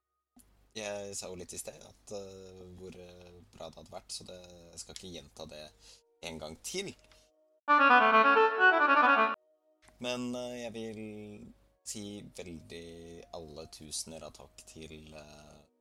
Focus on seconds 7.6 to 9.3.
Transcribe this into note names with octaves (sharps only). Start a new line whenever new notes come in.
D4
C#4
B3
A3
A3
C#4
A4
F#4
E4
D4
C#4
D4
B3
C#4
A3